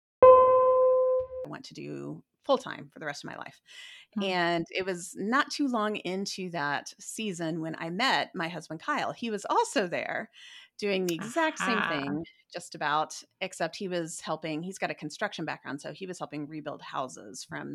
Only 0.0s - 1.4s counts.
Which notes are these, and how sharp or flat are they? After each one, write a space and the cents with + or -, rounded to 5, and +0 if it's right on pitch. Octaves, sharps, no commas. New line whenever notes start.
C5 -35